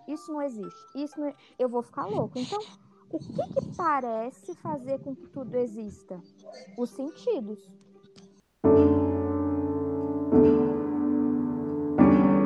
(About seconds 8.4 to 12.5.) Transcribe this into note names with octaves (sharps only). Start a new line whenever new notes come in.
F#2 D3 A3 D4
E2 D3 A3
E2 D3 G3 C#4